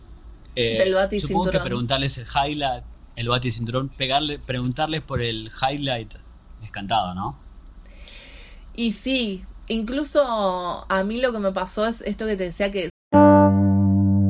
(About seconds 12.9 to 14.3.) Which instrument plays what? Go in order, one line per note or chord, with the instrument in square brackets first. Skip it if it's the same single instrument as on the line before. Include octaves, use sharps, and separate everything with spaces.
[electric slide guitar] G2 [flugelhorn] D4